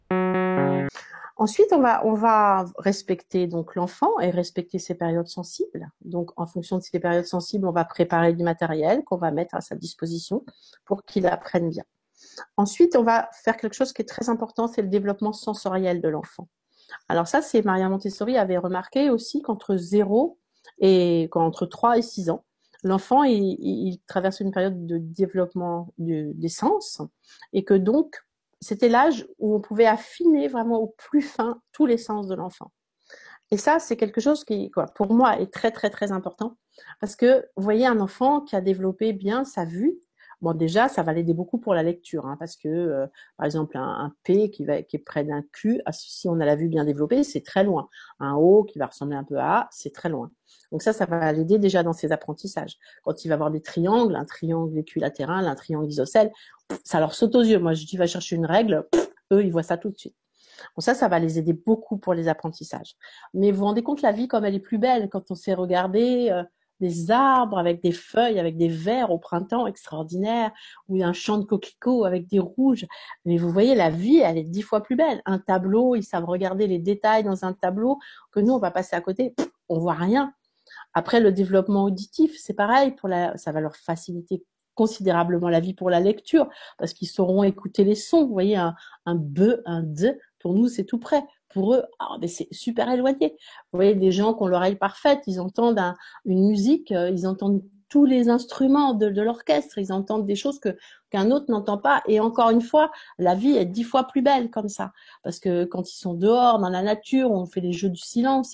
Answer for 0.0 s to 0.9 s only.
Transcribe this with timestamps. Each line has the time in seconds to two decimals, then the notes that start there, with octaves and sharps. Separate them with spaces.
0.11 F#3
0.34 F#3
0.57 C#3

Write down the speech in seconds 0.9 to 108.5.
Ensuite, on va on va respecter donc l'enfant et respecter ses périodes sensibles. Donc, en fonction de ces périodes sensibles, on va préparer du matériel qu'on va mettre à sa disposition pour qu'il apprenne bien. Ensuite, on va faire quelque chose qui est très important, c'est le développement sensoriel de l'enfant. Alors ça, c'est Maria Montessori avait remarqué aussi qu'entre 0 et entre 3 et 6 ans, l'enfant il, traverse une période de développement des sens et que donc c'était l'âge où on pouvait affiner vraiment au plus fin tous les sens de l'enfant. Et ça, c'est quelque chose qui, quoi, pour moi, est très très très important parce que vous voyez un enfant qui a développé bien sa vue, Bon, déjà, ça va l'aider beaucoup pour la lecture, hein, parce que, euh, par exemple, un, P qui, va, qui est près d'un Q, ah, si on a la vue bien développée, c'est très loin. Un O qui va ressembler un peu à A, c'est très loin. Donc ça, ça va l'aider déjà dans ses apprentissages. Quand il va voir des triangles, un triangle équilatéral, un triangle isocèle, ça leur saute aux yeux. Moi, je dis, va chercher une règle, eux, ils voient ça tout de suite. Bon, ça, ça va les aider beaucoup pour les apprentissages. Mais vous vous rendez compte, la vie, comme elle est plus belle, quand on sait regarder... Euh, des arbres avec des feuilles, avec des verts au printemps extraordinaire, ou un champ de coquelicots avec des rouges. Mais vous voyez, la vie, elle est dix fois plus belle. Un tableau, ils savent regarder les détails dans un tableau que nous, on va passer à côté, on voit rien. Après, le développement auditif, c'est pareil, pour la, ça va leur faciliter considérablement la vie pour la lecture, parce qu'ils sauront écouter les sons. Vous voyez, un, un un de, pour nous, c'est tout près pour eux, c'est super éloigné. Vous voyez, des gens qui ont l'oreille parfaite, ils entendent une musique, euh, ils entendent tous les instruments de, l'orchestre, ils entendent des choses qu'un autre n'entend pas. Et encore une fois, la vie est dix fois plus belle comme ça, parce que quand ils sont dehors dans la nature, on fait les jeux du silence